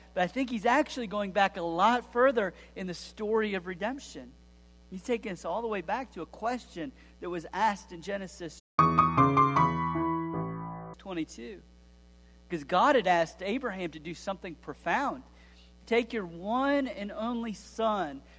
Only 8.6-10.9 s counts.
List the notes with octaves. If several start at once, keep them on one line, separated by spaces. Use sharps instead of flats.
E2 C#6 D#6
C#6 D#6
C#3 C6 D6
C6 D6
E2 B5 C#6
E3
A1